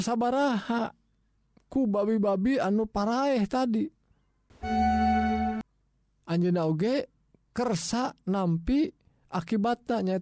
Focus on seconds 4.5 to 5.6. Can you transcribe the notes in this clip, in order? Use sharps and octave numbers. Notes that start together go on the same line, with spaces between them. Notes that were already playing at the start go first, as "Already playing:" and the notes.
D#2 A3 F#5